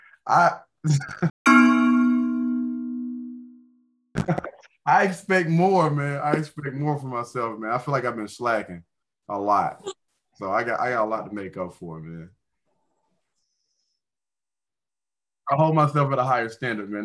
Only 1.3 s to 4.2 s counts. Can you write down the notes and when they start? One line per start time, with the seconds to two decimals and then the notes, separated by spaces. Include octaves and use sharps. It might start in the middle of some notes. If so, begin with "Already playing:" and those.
1.46 B3 D#4 C6 C#6 F6 D7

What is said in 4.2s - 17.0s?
I expect more, man. I expect more for myself, man. I feel like I've been slacking a lot. So I got I got a lot to make up for, man. I hold myself at a higher standard, man.